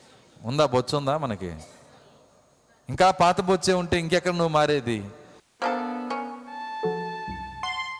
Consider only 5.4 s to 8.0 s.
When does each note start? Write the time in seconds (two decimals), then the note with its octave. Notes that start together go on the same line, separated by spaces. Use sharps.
5.62 A#3 B3 D4 A4 C5
6.10 C#4 A#4
6.50 A5
6.83 F3 F#4 A4
7.28 C2 F#2 C#7
7.63 F#5 C6